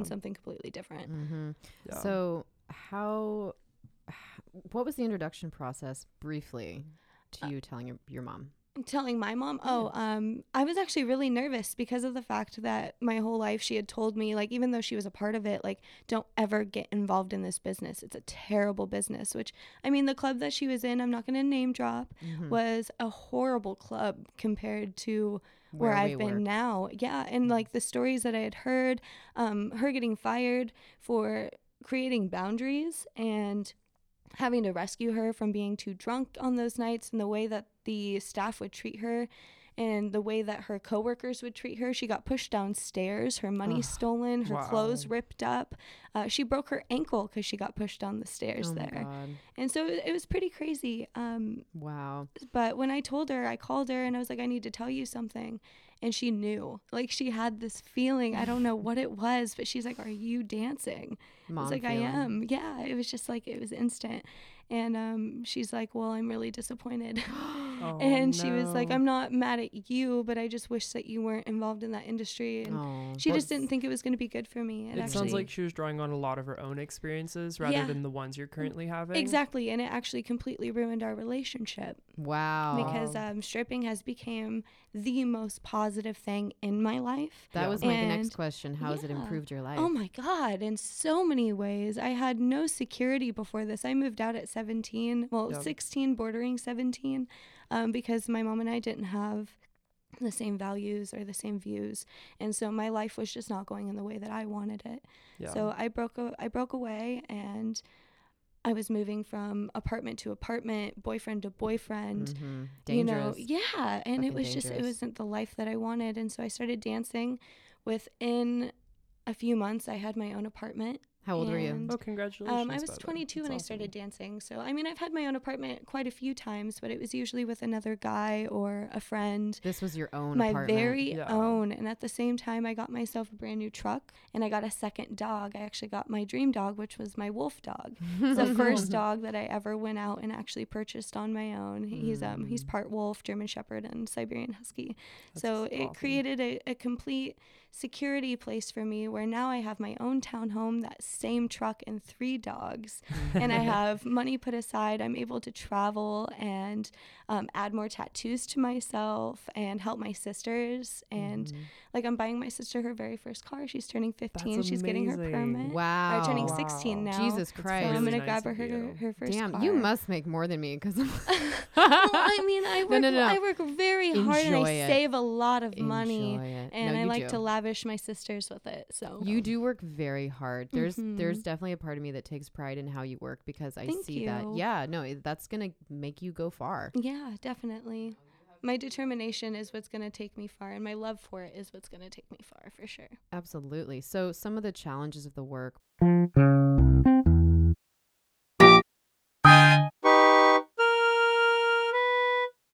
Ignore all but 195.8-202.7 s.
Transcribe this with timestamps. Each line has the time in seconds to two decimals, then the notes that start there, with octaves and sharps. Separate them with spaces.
196.01 F3
196.36 C#3
196.78 C2
197.05 C4
197.26 E2
198.60 A#1 G4 D6 A#6
199.45 D3 F4 D#5 G5 G#5 D#6
200.04 D#4 G4 B4 C#6
200.79 A#4 F6
201.93 B4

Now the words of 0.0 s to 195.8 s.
something completely different. hmm yeah. So, how, what was the introduction process briefly to you telling your, your mom? telling my mom oh um i was actually really nervous because of the fact that my whole life she had told me like even though she was a part of it like don't ever get involved in this business it's a terrible business which i mean the club that she was in i'm not going to name drop Mm-hmm. was a horrible club compared to where, Where i've been work. now yeah and like the stories that i had heard um her getting fired for creating boundaries and having to rescue her from being too drunk on those nights and the way that the staff would treat her and the way that her coworkers would treat her. She got pushed downstairs, her money stolen, her Wow. clothes ripped up. Uh, she broke her ankle because she got pushed down the stairs Oh there. god! And so it, it was pretty crazy. Um, Wow. but when I told her, I called her and I was like, I need to tell you something. And she knew. Like she had this feeling. I don't know what it was, but she's like, Are you dancing? I was like, feeling. I am. Yeah. It was just like, it was instant. And um, she's like, Well, I'm really disappointed. Oh, and she was like. I'm not mad at you, but I just wish that you weren't involved in that industry. And Oh, she just didn't think it was going to be good for me. It sounds actually- like she was drawing on a lot of her own experiences rather Yeah. than the ones you're currently having. Exactly. And it actually completely ruined our relationship. Wow. because um, stripping has become the most positive thing in my life. that Yeah. was my next question. How has it improved your life? Oh my God, in so many ways. I had no security before this. I moved out at 17, well, Yep. 16, bordering 17, um, because my mom and I didn't have the same values or the same views. And so my life was just not going in the way that I wanted it. Yeah. So I broke a, I broke away and I was moving from apartment to apartment, boyfriend to boyfriend. Mhm. you know Dangerous. yeah and it Fucking was just it wasn't the life that i wanted and so i started dancing within a few months i had my own apartment How old were you? oh, congratulations. um, i was by the way. 22 when That's i started dancing so i mean i've had my own apartment quite a few times but it was usually with another guy or a friend This was your own my apartment. very Yeah. own and at the same time i got myself a brand new truck and i got a second dog i actually got my dream dog which was my wolf dog it's the first dog that i ever went out and actually purchased on my own he's um he's part wolf german shepherd and siberian husky so it created a, a complete security place for me where now i have my own townhome that same truck and three dogs and i have money put aside i'm able to travel and um, add more tattoos to myself and help my sisters and like i'm buying my sister her very first car she's turning 15 That's she's getting her permit Wow. or turning Wow. 16 now Jesus so Christ. i'm really gonna nice grab her her, you. her first Damn, car. you must make more than me because well, I mean, I work, no, no. no. I work very hard and I it. save a lot of money, Enjoy it. and No, I like do. to lavish my sisters with it. So You do work very hard. There's Mhm. there's definitely a part of me that takes pride in how you work because I Thank see that. Yeah, no, that's gonna make you go far. yeah, definitely. My determination is what's going to take me far, and my love for it is what's going to take me far for sure. Absolutely. So some of the challenges of the work